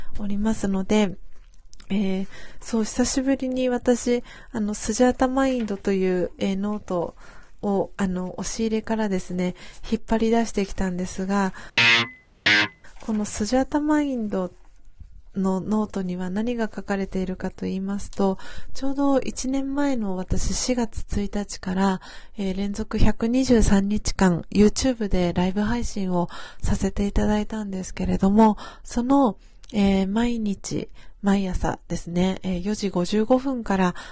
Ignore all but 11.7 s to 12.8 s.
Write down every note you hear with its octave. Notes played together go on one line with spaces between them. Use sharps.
A#2
G#2